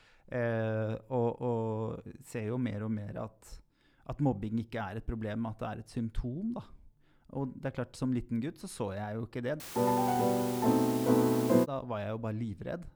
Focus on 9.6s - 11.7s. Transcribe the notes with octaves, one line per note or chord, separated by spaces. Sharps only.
B2 G3 B3 A5
A5
G5
F#5
B2 G3 B3
B2 A3 C4 D#4 A5
B2 A3 C4 D#4 B4
B2 F#3 B3 E4 C5